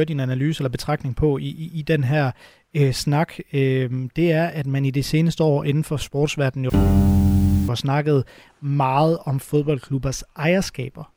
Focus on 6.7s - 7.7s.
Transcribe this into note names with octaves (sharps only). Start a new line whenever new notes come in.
F1 G2